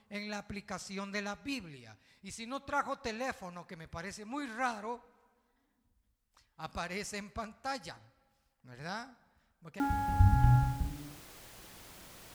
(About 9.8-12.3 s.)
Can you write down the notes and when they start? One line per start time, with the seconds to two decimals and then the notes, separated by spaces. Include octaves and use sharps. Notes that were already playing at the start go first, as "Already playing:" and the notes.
Already playing: C#4
9.90 F#2
10.08 F#2
10.20 G2
10.32 B2
10.44 B2
10.62 C#3
10.80 D3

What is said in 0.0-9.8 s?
en la aplicación de la Biblia. Y si no trajo teléfono, que me parece muy raro, aparece en pantalla, ¿verdad? Porque